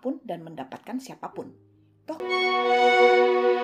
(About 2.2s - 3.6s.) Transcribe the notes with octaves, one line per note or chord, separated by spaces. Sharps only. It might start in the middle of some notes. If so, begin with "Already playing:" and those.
Already playing: B3 F#4
C#6
F#5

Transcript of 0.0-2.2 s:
pun dan mendapatkan siapa pun. Toh